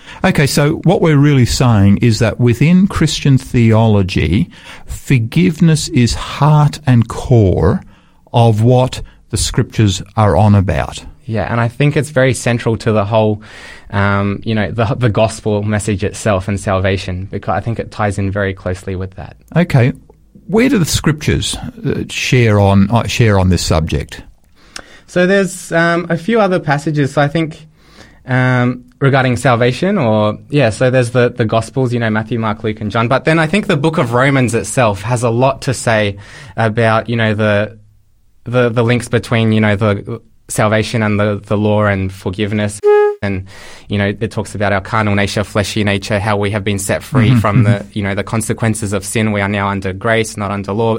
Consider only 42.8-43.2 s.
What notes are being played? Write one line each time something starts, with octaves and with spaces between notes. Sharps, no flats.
G#4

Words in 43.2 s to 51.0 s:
And you know it talks about our carnal nature fleshy nature how we have been set free from the you know the consequences of sin. We are now under grace not under law.